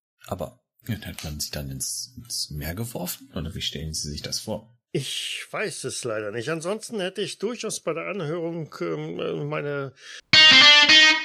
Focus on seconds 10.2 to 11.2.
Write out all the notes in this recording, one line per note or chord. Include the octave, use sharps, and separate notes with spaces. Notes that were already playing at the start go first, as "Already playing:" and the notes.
D#4
C4
D4
D#4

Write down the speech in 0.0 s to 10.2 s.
Aber hat man sie dann ins, ins Meer geworfen? Oder wie stellen Sie sich das vor? Ich weiß es leider nicht. Ansonsten hätte ich durchaus bei der Anhörung ähm, meine,